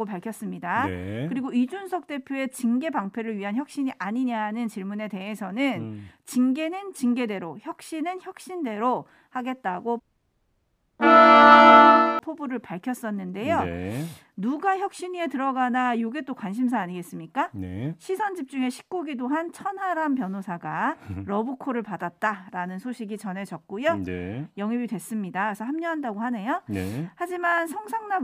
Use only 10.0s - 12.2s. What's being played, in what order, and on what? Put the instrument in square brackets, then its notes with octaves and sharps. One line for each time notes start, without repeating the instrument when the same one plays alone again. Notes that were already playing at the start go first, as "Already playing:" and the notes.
[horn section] A#3 D4 [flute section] E4 E6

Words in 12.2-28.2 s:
포부를 밝혔었는데요. 네. 누가 혁신위에 들어가나 이게 또 관심 사 아니겠습니까? 네. 시선 집중의 19기도 한 천하람 변호사가 러브콜을 받았다라는 소식이 전해졌고요. 네. 영입이 됐습니다. 그래서 합류한다고 하네요. 네. 하지만 성상납